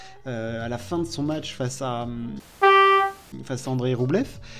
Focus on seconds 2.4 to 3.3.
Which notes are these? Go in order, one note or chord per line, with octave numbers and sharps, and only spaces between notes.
G4